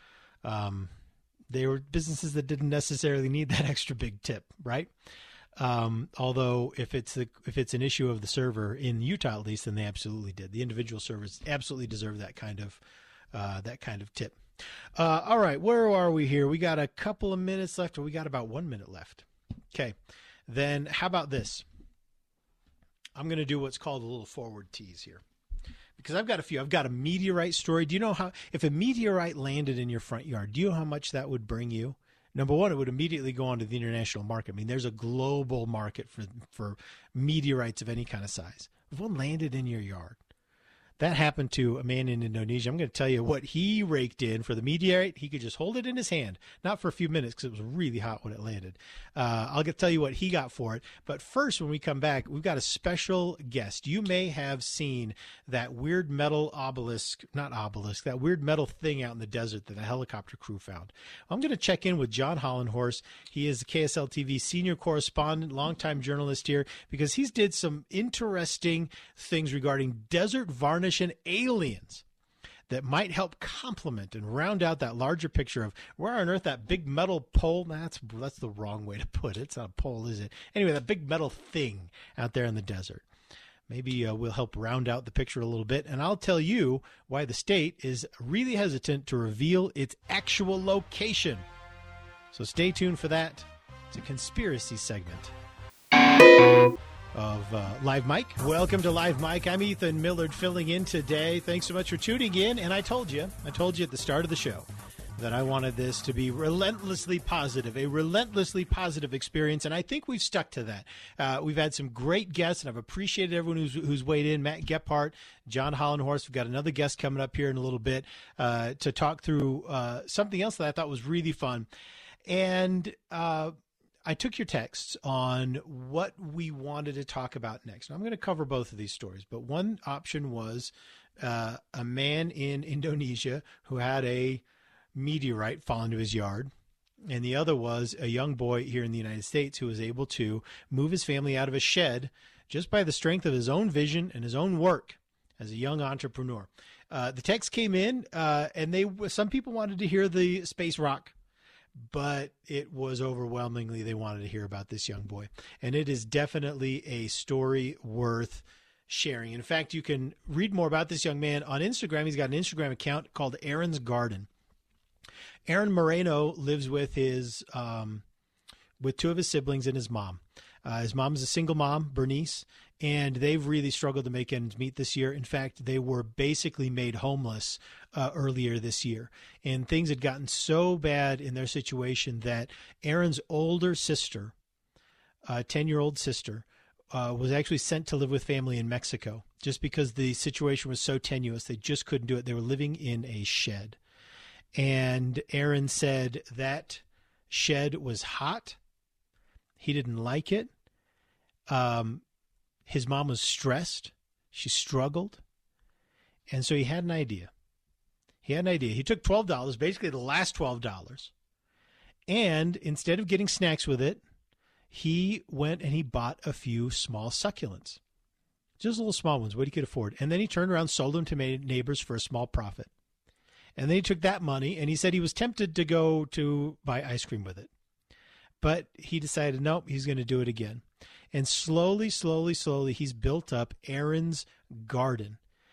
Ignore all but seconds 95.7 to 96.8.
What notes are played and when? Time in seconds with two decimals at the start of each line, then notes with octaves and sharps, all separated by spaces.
95.93 B3 C#4 D5 F#5
96.20 C#4 F4 B4 C5 D#5
96.38 B2 E4 F#5